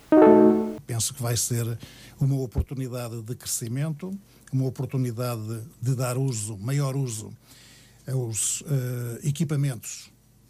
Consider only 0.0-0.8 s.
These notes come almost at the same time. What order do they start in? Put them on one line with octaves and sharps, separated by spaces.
D#4 F#4 A4 A3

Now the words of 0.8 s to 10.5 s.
Penso que vai ser uma oportunidade de crescimento, uma oportunidade de dar uso, maior uso, aos uh, equipamentos